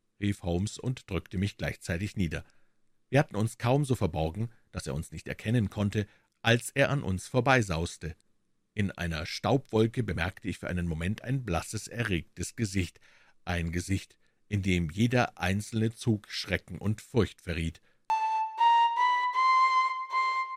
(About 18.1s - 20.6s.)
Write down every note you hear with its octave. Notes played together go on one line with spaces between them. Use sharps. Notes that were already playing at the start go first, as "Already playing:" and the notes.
Already playing: A5
A#5
B5
C6
C6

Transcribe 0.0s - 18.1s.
rief Holmes und drückte mich gleichzeitig nieder. Wir hatten uns kaum so verborgen, dass er uns nicht erkennen konnte, als er an uns vorbeisauste. In einer Staubwolke bemerkte ich für einen Moment ein blasses, erregtes Gesicht, ein Gesicht, in dem jeder einzelne Zug Schrecken und Furcht verriet.